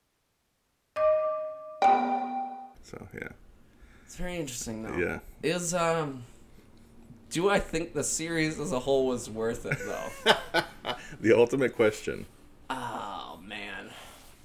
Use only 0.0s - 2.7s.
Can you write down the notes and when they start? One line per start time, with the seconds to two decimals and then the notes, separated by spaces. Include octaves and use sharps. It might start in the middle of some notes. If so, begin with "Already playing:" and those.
0.96 D#5 D6
1.82 B3 G5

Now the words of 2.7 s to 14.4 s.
So, yeah. It's very interesting though. Yeah. Is um do I think the series as a whole was worth it though? The ultimate question. oh man.